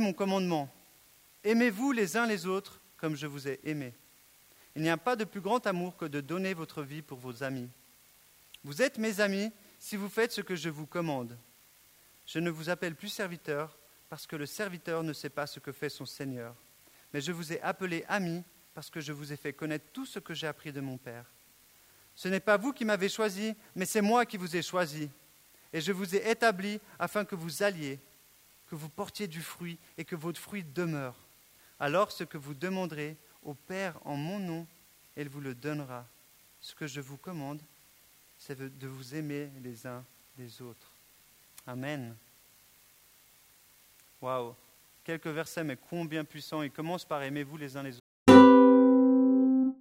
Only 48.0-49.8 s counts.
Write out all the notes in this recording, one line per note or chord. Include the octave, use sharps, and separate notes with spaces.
C4 G4 B4